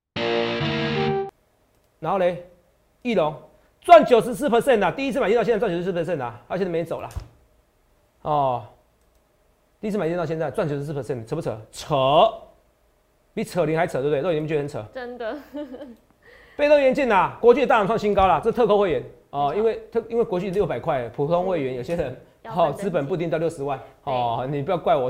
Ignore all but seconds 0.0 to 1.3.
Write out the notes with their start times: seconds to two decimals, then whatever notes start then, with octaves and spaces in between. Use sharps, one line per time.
0.17 A#2 A#3 D4
0.61 D2 A#3 E4
0.95 G4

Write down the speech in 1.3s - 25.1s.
然后嘞，翼龙 赚九十四 percent 啊，第一次买进到现在赚九十四 percent 啊，而且没走了。哦，第一次买进到现在赚九十四 percent，扯不扯？扯，比扯零还扯，对不对？肉你们觉得很扯？真的。被动元件呐，国际大涨创新高了，这特扣会员。哦，因为他因为国际六百块，普通会员有些人好资本不一定到六十万哦，你不要怪我。